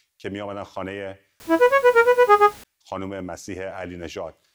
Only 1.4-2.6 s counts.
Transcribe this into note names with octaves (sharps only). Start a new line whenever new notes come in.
E4
B4
C#5
B4
A#4
B4
B4
G#4
G#4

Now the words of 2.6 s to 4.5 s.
خانم مسیح علی نژاد.